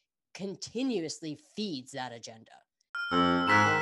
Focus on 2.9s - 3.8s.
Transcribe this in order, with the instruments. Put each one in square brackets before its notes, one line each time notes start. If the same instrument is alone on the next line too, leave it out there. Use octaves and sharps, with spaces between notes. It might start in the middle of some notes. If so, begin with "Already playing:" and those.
[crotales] F6
[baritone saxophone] F2 [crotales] E6
[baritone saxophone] G#2 [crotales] F#6 B6 E7
[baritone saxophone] D#3